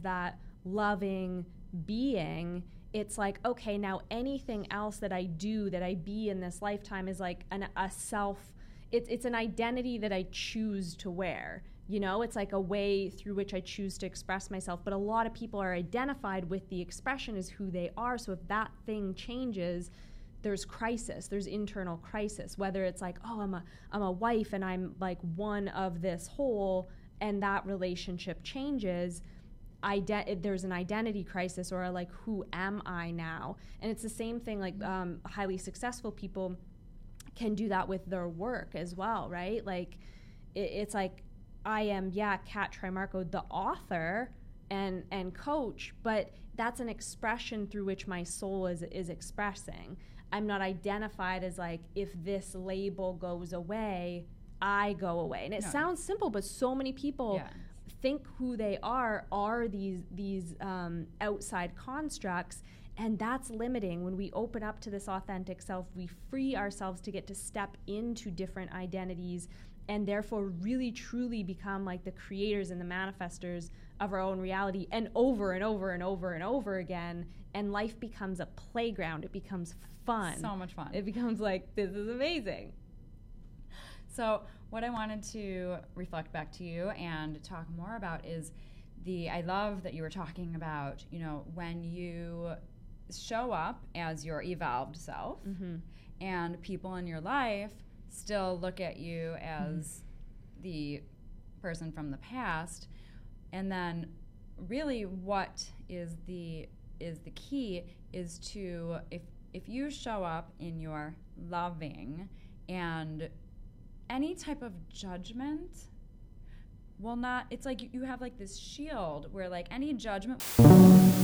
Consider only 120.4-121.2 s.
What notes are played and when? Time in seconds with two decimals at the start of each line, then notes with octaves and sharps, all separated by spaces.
120.59 A#2
120.64 D3
120.70 F#3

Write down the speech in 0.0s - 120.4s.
that loving being it's like okay now anything else that I do that I be in this lifetime is like an, a self it's it's an identity that I choose to wear you know it's like a way through which I choose to express myself but a lot of people are identified with the expression as who they are so if that thing changes there's crisis there's internal crisis whether it's like oh i'm a i'm a wife and i'm like one of this whole and that relationship changes ide- there's an identity crisis or like who am i now? And it's the same thing like um, highly successful people can do that with their work as well right? Like it, it's like i am yeah kat trimarco the author and and coach but that's an expression through which my soul is is expressing i'm not identified as like if this label goes away i go away and it No. sounds simple but so many people Yeah. think who they are are these these um, outside constructs and that's limiting when we open up to this authentic self we free ourselves to get to step into different identities and therefore really truly become like the creators and the manifestors of our own reality and over and over and over and over again and life becomes a playground it becomes fun So much fun. it becomes like this is amazing So, what I wanted to reflect back to you and talk more about is the I love that you were talking about, you know, when you show up as your evolved self Mm-hmm. and people in your life still look at you as Mm-hmm. the person from the past and then really what is the is the key is to if if you show up in your loving and any type of judgment will not it's like you- you have like this shield where like any judgment